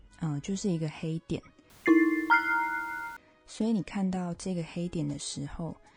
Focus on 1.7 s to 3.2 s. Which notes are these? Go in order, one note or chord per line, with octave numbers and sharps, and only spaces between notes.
D#4 E4 A6 C7
A#5 F6 F#6 C7